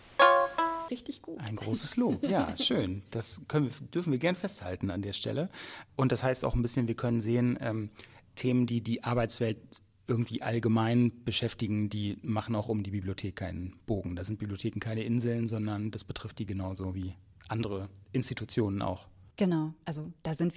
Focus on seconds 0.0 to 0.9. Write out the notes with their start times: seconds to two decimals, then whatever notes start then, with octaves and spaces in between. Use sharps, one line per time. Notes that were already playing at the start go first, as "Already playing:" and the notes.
0.19 F4 G4 C#5
0.58 E4